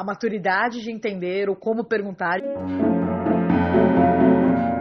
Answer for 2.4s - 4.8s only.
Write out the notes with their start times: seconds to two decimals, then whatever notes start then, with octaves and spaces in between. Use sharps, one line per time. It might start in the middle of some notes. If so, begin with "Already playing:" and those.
Already playing: C#4
2.55 F#2
2.79 F3 A3
3.02 F#2
3.26 F3 A3
3.49 F2
3.73 C3 F#3 A3
3.96 F2 F4
4.20 C3 F#3 A3
4.44 A#2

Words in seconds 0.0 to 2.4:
maturidade de entender o como perguntar